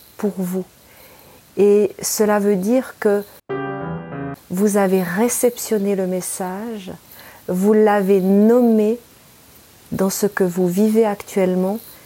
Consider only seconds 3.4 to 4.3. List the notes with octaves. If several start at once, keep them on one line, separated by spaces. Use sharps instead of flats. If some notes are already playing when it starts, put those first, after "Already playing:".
C#3 G4
G3
E2
E2
C#3